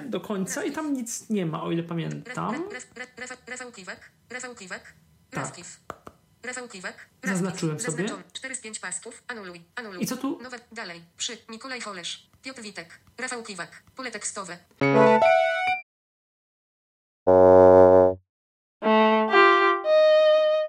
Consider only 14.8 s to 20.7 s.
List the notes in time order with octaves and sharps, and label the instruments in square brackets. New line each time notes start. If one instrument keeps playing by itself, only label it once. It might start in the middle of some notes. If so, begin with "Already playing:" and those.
[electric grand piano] C#3 C#7
[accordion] A3 B4
[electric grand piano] A5
[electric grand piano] E5 D7 [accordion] F#5
[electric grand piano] D7
[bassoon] F#2
[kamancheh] A3
F4 G4
D#5